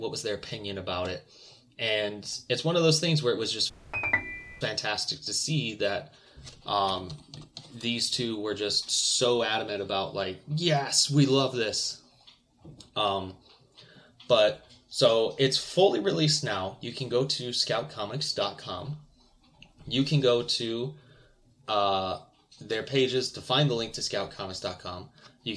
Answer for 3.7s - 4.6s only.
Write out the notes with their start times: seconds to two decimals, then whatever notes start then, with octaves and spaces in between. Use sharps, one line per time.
3.94 D#7
4.03 D7
4.13 B6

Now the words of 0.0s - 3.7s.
what was their opinion about it and it's one of those things where it was just